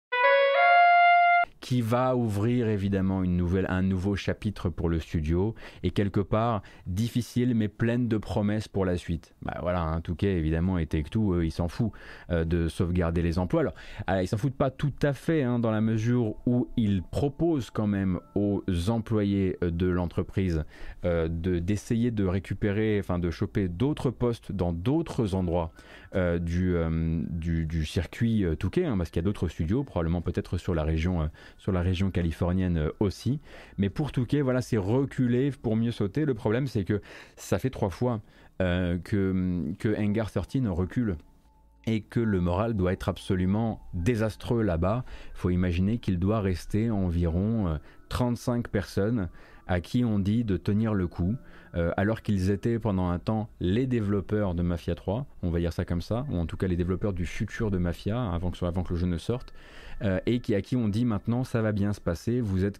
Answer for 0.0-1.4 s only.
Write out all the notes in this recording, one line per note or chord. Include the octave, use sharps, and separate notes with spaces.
B4
C#5
F5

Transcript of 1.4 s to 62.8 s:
qui va ouvrir évidemment une nouvelle, un nouveau chapitre pour le studio et quelque part difficile mais pleine de promesses pour la suite. Bah voilà, tout cas évidemment et Take Two, il s'en fout euh, de sauvegarder les emplois. Alors, alors ils s'en foutent pas tout à fait hein, dans la mesure où ils proposent quand même aux employés euh, de l'entreprise euh, d'essayer de, récupérer, enfin de choper d'autres postes dans d'autres endroits euh, du, du, circuit Touquet, hein, parce qu'il y a d'autres studios, probablement peut-être sur la région, sur la région californienne aussi. Mais pour Touquet, voilà, c'est reculer pour mieux sauter. Le problème, c'est que ça fait trois fois que, que Hangar 13 recule et que le moral doit être absolument désastreux là-bas. Il faut imaginer qu'il doit rester environ 35 personnes à qui on dit de tenir le coup, euh, alors qu'ils étaient pendant un temps les développeurs de Mafia 3, on va dire ça comme ça, ou en tout cas les développeurs du futur de Mafia, avant que, le jeu ne sorte, euh, et qui, à qui on dit maintenant ça va bien se passer, vous êtes